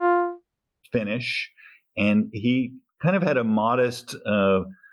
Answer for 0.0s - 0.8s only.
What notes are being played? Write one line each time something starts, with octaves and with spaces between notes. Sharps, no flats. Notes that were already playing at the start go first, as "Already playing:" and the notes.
Already playing: F4